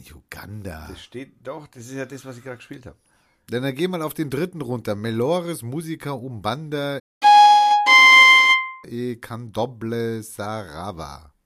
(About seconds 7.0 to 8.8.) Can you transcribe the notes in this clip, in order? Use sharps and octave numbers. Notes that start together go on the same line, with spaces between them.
G#5
C6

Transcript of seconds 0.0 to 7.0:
nicht Uganda. Das steht doch, das ist ja das, was ich gerade gespielt habe. Dann geh mal auf den dritten runter. Melores Musica Umbanda